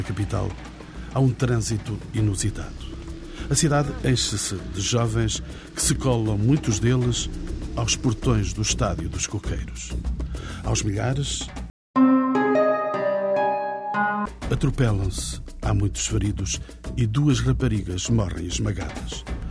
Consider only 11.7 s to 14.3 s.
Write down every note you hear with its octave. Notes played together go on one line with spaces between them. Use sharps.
C4
G#4
D#5
G3
G#5
G#3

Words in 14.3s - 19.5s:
atropelam-se, há muitos feridos e duas raparigas morrem esmagadas.